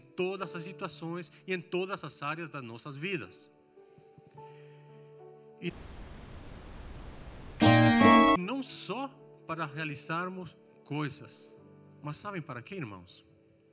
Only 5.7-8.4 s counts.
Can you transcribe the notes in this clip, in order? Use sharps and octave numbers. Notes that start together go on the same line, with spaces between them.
A#2 A#3 D#4 G5
C#4 D#4 A#4 E5 C#6